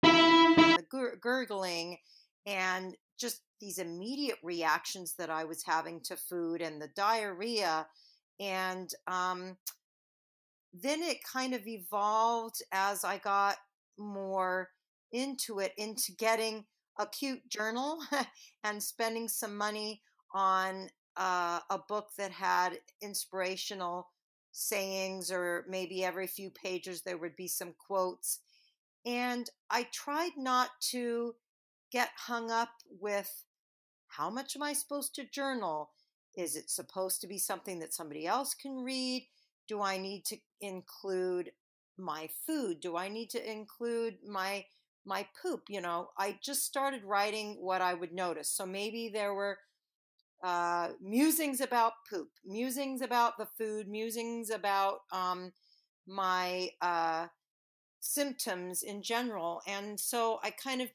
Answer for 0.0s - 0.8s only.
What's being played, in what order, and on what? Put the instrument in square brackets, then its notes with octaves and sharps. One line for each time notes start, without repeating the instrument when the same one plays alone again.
[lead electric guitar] E4
E4